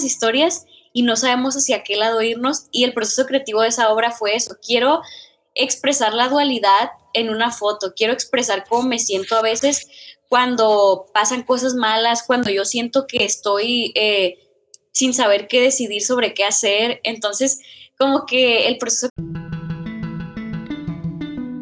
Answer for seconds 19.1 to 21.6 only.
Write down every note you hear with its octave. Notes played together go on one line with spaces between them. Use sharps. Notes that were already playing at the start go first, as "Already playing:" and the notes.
E3
E3
E3
E3
A3
E3
E3
A3
E3
D4
E3
E3
D4
B3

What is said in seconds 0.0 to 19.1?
historias y no sabemos hacia qué lado irnos y el proceso creativo de esa obra fue eso. Quiero expresar la dualidad en una foto, quiero expresar cómo me siento a veces cuando pasan cosas malas, cuando yo siento que estoy eh, sin saber qué decidir sobre qué hacer. Entonces, como que el proceso